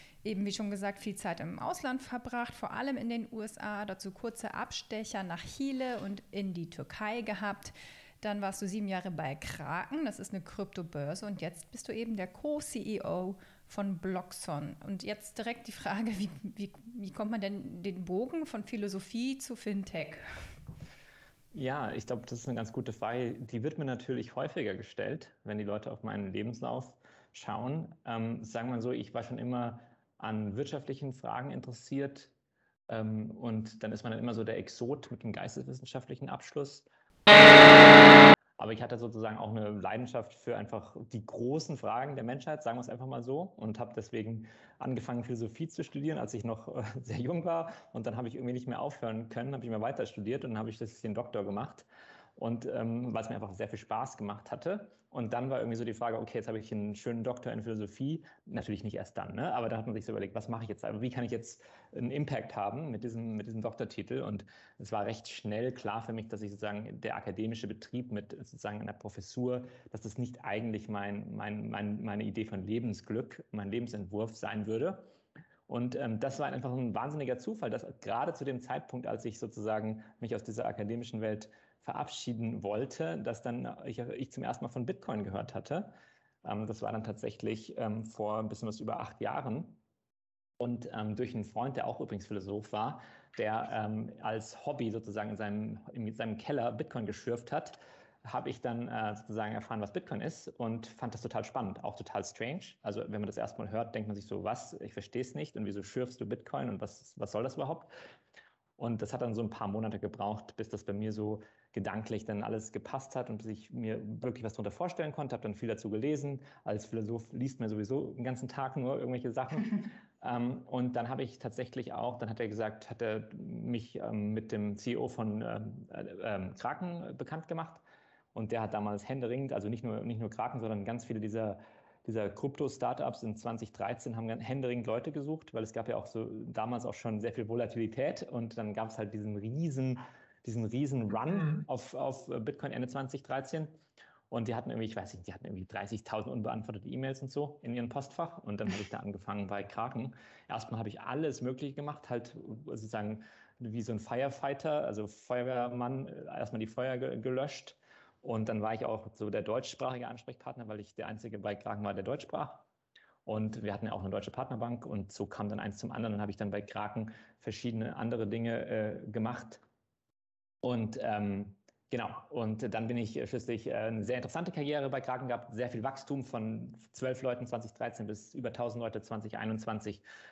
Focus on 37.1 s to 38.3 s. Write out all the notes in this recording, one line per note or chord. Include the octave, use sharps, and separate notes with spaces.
D3 G#3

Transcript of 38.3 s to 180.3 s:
Aber ich hatte sozusagen auch eine Leidenschaft für einfach die großen Fragen der Menschheit, sagen wir es einfach mal so, und habe deswegen angefangen, Philosophie zu studieren, als ich noch äh, sehr jung war. Und dann habe ich irgendwie nicht mehr aufhören können, habe ich mehr weiter studiert und dann habe ich das den Doktor gemacht und ähm, weil es mir einfach sehr viel Spaß gemacht hatte. Und dann war irgendwie so die Frage, okay, jetzt habe ich einen schönen Doktor in Philosophie, natürlich nicht erst dann, ne? aber da hat man sich so überlegt, was mache ich jetzt, aber wie kann ich jetzt einen Impact haben mit diesem, mit diesem Doktortitel? Und es war recht schnell klar für mich, dass ich sozusagen der akademische Betrieb mit sozusagen einer Professur, dass das nicht eigentlich mein, mein, mein, meine Idee von Lebensglück, mein Lebensentwurf sein würde. Und ähm, das war einfach ein wahnsinniger Zufall, dass gerade zu dem Zeitpunkt, als ich sozusagen mich aus dieser akademischen Welt verabschieden wollte, dass dann ich, ich zum ersten Mal von Bitcoin gehört hatte. Ähm, das war dann tatsächlich ähm, vor ein bisschen was über acht Jahren. Und ähm, durch einen Freund, der auch übrigens Philosoph war, der ähm, als Hobby sozusagen in seinem, in seinem Keller Bitcoin geschürft hat, habe ich dann äh, sozusagen erfahren, was Bitcoin ist und fand das total spannend, auch total strange. Also wenn man das erstmal hört, denkt man sich so, was, ich verstehe es nicht und wieso schürfst du Bitcoin und was, was soll das überhaupt? Und das hat dann so ein paar Monate gebraucht, bis das bei mir so gedanklich dann alles gepasst hat und bis ich mir wirklich was darunter vorstellen konnte. Habe dann viel dazu gelesen. Als Philosoph liest man sowieso den ganzen Tag nur irgendwelche Sachen. ähm, und dann habe ich tatsächlich auch, dann hat er gesagt, hat er mich ähm, mit dem CEO von ähm, äh, äh, Kraken bekannt gemacht. Und der hat damals händeringend, also nicht nur, nicht nur Kraken, sondern ganz viele dieser dieser Krypto-Startups in 2013 haben händeringend Leute gesucht, weil es gab ja auch so damals auch schon sehr viel Volatilität und dann gab es halt diesen riesen, diesen riesen Run mhm. auf, auf Bitcoin Ende 2013. Und die hatten irgendwie, ich weiß nicht, die hatten irgendwie 30.000 unbeantwortete E-Mails und so in ihrem Postfach. Und dann habe ich da angefangen bei Kraken. Erstmal habe ich alles Mögliche gemacht, halt sozusagen wie so ein Firefighter, also Feuerwehrmann, erstmal die Feuer gelöscht und dann war ich auch so der deutschsprachige Ansprechpartner, weil ich der einzige bei Kraken war, der Deutsch sprach. Und wir hatten ja auch eine deutsche Partnerbank und so kam dann eins zum anderen. Dann habe ich dann bei Kraken verschiedene andere Dinge äh, gemacht. Und ähm, genau, und dann bin ich schließlich äh, eine sehr interessante Karriere bei Kraken gehabt, sehr viel Wachstum von zwölf Leuten 2013 bis über 1000 Leute 2021